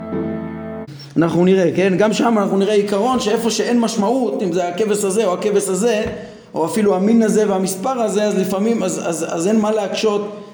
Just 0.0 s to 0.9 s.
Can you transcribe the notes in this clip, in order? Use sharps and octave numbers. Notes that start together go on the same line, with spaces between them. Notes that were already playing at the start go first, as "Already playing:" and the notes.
Already playing: F2 E3 A3 E5
F2 E3 A3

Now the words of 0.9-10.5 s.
אנחנו נראה, כן? גם שם אנחנו נראה עיקרון שאיפה שאין משמעות, אם זה הכבש הזה או הכבש הזה, או אפילו המין הזה והמספר הזה, אז לפעמים, אז, אז, אז אין מה להקשות